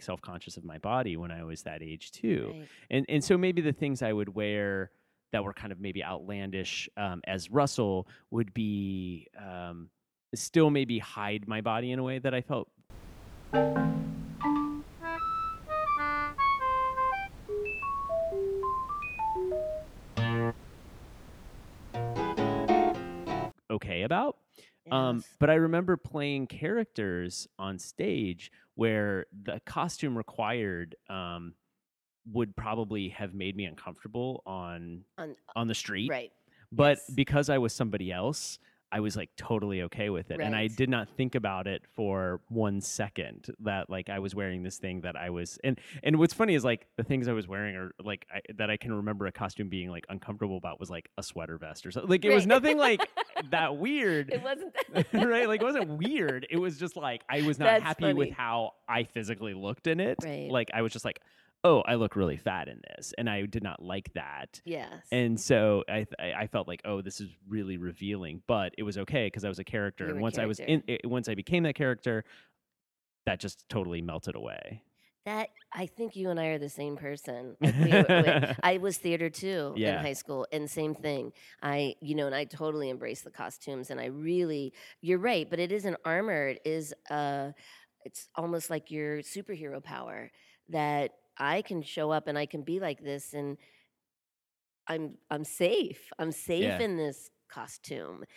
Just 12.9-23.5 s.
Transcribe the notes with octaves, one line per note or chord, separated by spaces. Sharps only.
D3 C4 A#4 D5 G5 A5
D#3 E3 A3 C4
D4 A5 B5 D6
D6
E4
E6
D#5
D6
D4
C#6
C5
C5
G5
G#4
E7
C#6
E5
G4
C6
D6
D#7
A5
F#4
D#5
A#2
A#2
E3 G3 B3 G#4 B4
A2 D3 G#3 C#4 E4 F#4
G#3 A3 D4 D#4 F4 F#4
F3 C4
A#2 D3 F#3 G3 E4